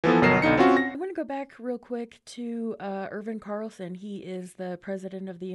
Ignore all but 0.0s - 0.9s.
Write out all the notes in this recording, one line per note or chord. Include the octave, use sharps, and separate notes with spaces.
E3 F3 B3 A4
G1 B2 F#3 A#4 C7 E7
B1 D3 D#4 C#7
C4 C#4 F4 F#4
A#6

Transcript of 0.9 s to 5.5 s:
want to go back real quick to uh, Ervin Carlson. He is the president of the